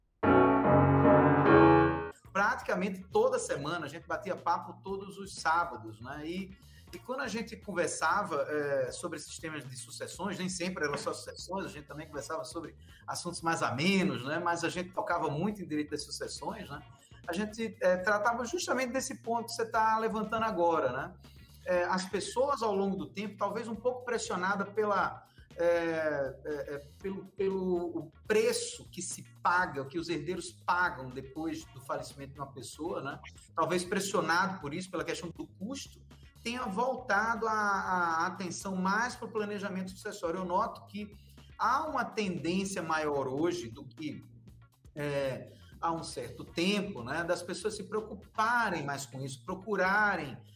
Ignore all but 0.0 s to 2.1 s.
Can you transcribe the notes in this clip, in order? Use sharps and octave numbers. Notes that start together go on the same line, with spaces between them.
B1 B2 A3 C#4
F#1 F#2 C#3
F#1 F#2 D3
E2 C#3 G#3 C#4